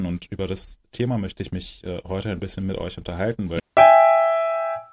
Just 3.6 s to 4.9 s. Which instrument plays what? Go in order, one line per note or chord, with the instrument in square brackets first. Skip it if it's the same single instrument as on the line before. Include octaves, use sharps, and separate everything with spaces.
[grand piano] E5 G5 G#5